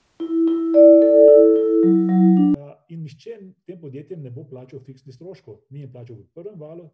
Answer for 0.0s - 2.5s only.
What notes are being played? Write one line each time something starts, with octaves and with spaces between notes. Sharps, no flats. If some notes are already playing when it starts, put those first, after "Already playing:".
E4
E4
D5
A4
E4
E4
F#3
F#3
D4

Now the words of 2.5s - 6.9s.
in nihče tem podjetjem ne bo plačal fiksnih stroškov, ni jim plačal v prvem valu,